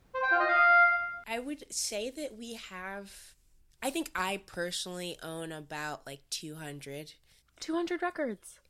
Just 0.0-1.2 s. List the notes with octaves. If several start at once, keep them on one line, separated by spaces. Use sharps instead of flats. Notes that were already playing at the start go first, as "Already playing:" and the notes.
C5
G5
F4
D#5
F5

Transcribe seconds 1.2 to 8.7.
I would say that we have I think I personally own about like 200 200 records.